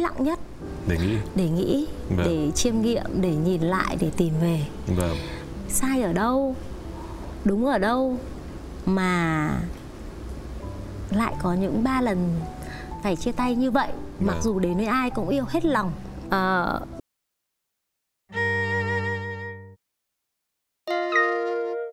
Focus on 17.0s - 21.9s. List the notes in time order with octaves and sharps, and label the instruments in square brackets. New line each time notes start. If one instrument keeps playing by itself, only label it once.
[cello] G2 A#4
[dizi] F4 [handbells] D#5 F5
[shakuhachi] A#4 [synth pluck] D#6 A#6